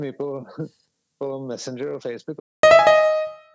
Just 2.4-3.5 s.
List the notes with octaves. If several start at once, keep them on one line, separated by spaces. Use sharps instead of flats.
D#5
E5
G#5
D#5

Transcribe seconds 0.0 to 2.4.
mye på på Messenger og Facebook